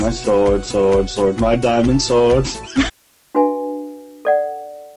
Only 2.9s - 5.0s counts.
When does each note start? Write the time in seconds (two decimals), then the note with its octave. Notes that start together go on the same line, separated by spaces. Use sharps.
3.35 D4 F#4 B4 E5 G#5
4.25 A4 D5 F#5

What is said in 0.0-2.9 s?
my sword, sword, sword, my diamond sword.